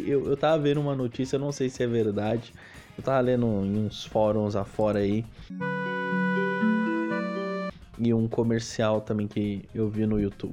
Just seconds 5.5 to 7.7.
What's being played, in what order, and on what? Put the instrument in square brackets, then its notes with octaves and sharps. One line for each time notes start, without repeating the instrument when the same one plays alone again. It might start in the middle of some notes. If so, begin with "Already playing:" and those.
Already playing: [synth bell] F#3 C#4
[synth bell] D3 [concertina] B4
[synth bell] F#4
F#3
G4
A3
E4
[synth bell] F#3 [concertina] D5
[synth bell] G4